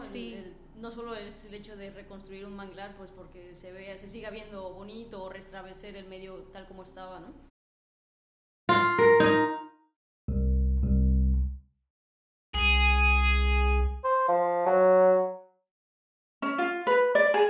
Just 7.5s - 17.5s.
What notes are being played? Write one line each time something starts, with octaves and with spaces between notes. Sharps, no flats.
F4
A#4
D#4
C2
C2
C2 G#4
C5
F3
F#3
C#4
F4
B4
D5
G#4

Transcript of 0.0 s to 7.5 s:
Sí. no solo es el hecho de reconstruir un manglar, pues porque se vea, se siga viendo bonito o restablecer el medio tal como estaba, ¿no?